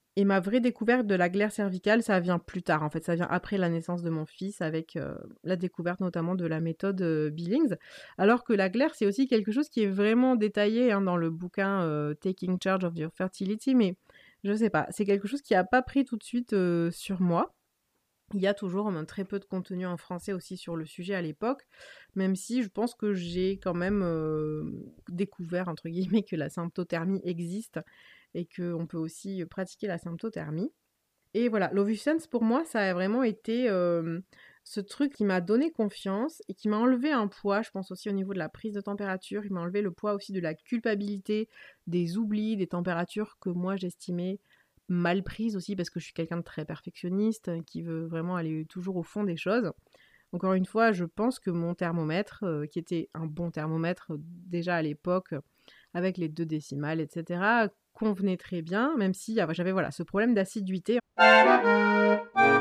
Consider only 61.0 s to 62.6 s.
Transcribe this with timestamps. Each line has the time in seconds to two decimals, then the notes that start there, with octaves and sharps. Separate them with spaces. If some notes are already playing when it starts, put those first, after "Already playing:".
61.19 A3 C5 F5 F#5 A5 F6
61.44 B3 D#4 E4 F#4 G4 B4
61.62 G#3 A#4
62.36 A2 C#3 A#3 G5 D6